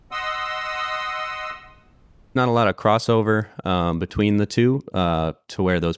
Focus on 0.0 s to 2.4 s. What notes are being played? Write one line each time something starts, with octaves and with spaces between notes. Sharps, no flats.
D#5 F#5 C6 D#6 E6